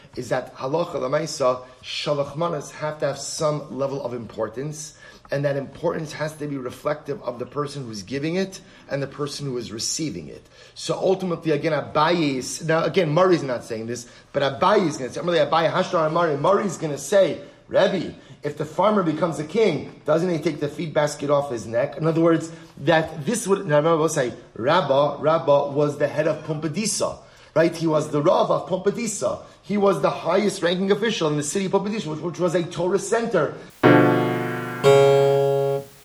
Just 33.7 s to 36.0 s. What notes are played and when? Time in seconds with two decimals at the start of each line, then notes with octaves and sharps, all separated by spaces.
33.84 B2 D3 F3
34.84 C#3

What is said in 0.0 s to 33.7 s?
is that halacha lamaisa shalach manas have to have some level of importance, and that importance has to be reflective of the person who's giving it and the person who is receiving it. So ultimately, again, Abaye is now again Mari's not saying this, but Abaye is going to say. I'm really Abaye Hashtar Mari. Mari's going to say Rebbe, if the farmer becomes a king, doesn't he take the feed basket off his neck? In other words, that this would, now remember, we'll say, Rabbah, Rabbah was the head of Pumbedisa, right? He was the Rav of Pumbedisa. he was the highest ranking official in the city of Pumbedisa, which, which was a Torah center.